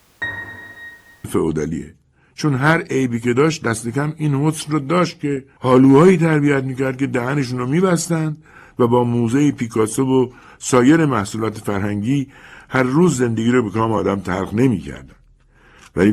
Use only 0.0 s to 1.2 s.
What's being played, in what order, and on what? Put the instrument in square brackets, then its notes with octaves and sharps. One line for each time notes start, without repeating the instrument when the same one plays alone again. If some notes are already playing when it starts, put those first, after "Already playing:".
[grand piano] A#6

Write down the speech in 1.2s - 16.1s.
فئودالیه. چون هر عیبی که داشت دست کم این حسن رو داشت که حالوهایی تربیت می‌کرد که دهنشون رو میبستند و با موزه پیکاسو و سایر محصولات فرهنگی هر روز زندگی رو به کام آدم تلخ نمی‌کردن. ولی